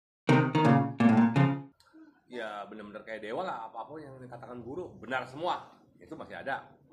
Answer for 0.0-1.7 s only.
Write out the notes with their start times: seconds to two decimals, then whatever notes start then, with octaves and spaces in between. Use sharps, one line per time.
0.29 C3 D#3
0.55 D#3
0.65 A#2 C#3
1.00 A#2
1.09 A2
1.17 A#2
1.36 C#3 F3